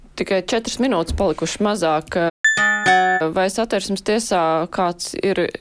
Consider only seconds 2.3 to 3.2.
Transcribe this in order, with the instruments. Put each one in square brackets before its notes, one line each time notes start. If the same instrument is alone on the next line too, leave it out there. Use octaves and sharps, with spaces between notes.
[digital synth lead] A6
[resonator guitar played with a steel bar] G#3
F#3 F#5